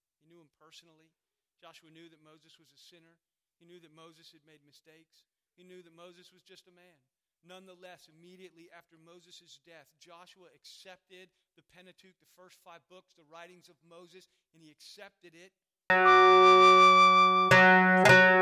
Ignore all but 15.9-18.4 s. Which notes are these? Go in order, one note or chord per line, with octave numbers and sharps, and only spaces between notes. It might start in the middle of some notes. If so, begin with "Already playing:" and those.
Already playing: F#3
D6
F#3
G#3
F#3